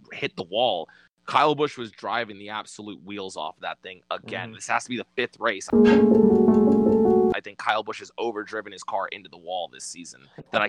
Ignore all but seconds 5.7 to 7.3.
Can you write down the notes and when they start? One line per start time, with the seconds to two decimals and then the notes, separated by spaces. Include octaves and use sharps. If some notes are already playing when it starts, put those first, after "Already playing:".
5.73 G#3 A#3
5.91 C#4
5.98 A3
6.11 A4
6.23 G3
6.30 F#4
6.48 G#3 A3
6.67 C#4
6.86 A4
7.05 F#4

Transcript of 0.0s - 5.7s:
hit the wall. Kyle Busch was driving the absolute wheels off that thing again. Mhm. This has to be the fifth race.